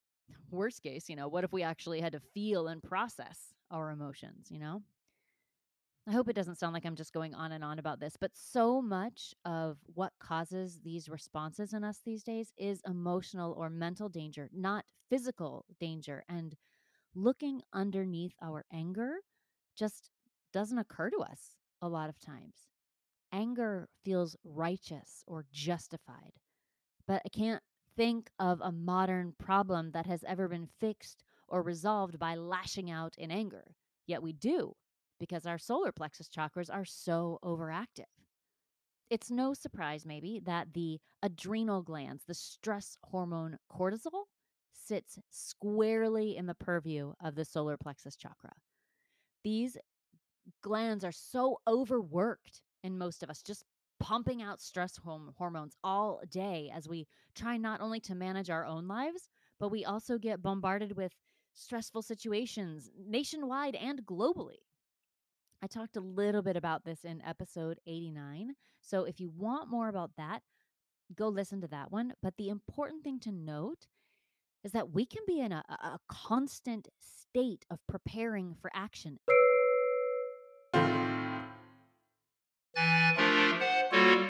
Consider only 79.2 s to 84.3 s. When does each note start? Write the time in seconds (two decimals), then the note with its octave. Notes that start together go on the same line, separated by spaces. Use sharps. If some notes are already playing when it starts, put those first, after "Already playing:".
79.28 B4 C#5 E6 C7 D7
80.74 A2 D#3 A3 C4 F4
82.76 E3 G#5 F#6 A6
83.17 F3 A3 D4 F4 G4 A#4
83.60 C5 F#5
83.92 G3 A#3 F4 F#4 A4 C#5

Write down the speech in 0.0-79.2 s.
worst case, you know, what if we actually had to feel and process our emotions, you know? I hope it doesn't sound like I'm just going on and on about this, but so much of what causes these responses in us these days is emotional or mental danger, not physical danger. And looking underneath our anger just doesn't occur to us a lot of times. Anger feels righteous or justified, but I can't think of a modern problem that has ever been fixed or resolved by lashing out in anger. Yet we do because our solar plexus chakras are so overactive. It's no surprise, maybe, that the adrenal glands, the stress hormone cortisol, sits squarely in the purview of the solar plexus chakra. These glands are so overworked in most of us, just pumping out stress hormones all day as we try not only to manage our own lives, but we also get bombarded with stressful situations nationwide and globally. I talked a little bit about this in episode 89. So if you want more about that, go listen to that one. But the important thing to note is that we can be in a, a constant state of preparing for action.